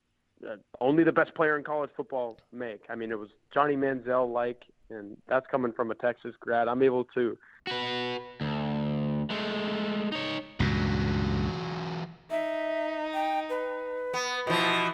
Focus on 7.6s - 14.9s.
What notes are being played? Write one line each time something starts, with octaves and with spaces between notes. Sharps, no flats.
F#4 B4
D2
G#3 A3
D#4 C#5
C#2 G2 A#2 E3 F#3
D#4 E5
G5
B4
B3
B2 E3 F3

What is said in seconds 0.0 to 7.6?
uh, only the best player in college football make. I mean, it was Johnny Manziel like, and that's coming from a Texas grad. I'm able to,